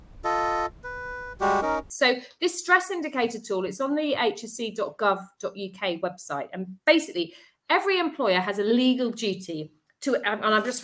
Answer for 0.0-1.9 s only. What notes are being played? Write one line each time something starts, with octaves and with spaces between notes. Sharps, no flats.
F4 A4 D#5
B4
G3 G#3 F#4 G4
C#4 D#4 A#4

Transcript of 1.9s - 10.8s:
So this stress indicator tool, it's on the hse.gov.uk website, and basically every employer has a legal duty to, and I'm just